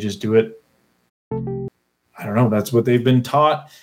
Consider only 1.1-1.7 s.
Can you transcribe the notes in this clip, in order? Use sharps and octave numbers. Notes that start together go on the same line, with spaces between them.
C2 C3 F3 A3 A4
G4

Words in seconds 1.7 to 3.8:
i don't know. That's what they've been taught.